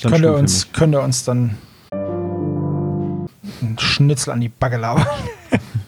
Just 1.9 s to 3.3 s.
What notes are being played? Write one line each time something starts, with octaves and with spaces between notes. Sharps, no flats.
G2 D5
F3
G2
D3
G2
F3
F2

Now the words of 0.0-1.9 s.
dann Könnt ihr, uns, könnt ihr uns dann